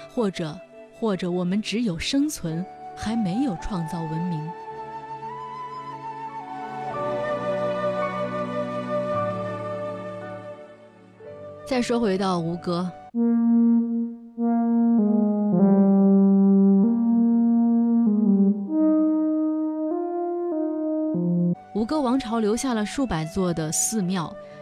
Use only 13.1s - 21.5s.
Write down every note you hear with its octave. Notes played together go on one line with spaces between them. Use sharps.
A#3
A#3
G#3
F3
G3
A#3
G#3
G3
D#4
F4
D#4
F3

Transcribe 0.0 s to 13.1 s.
或者，或者我们只有生存，还没有创造文明？再说回到吴哥，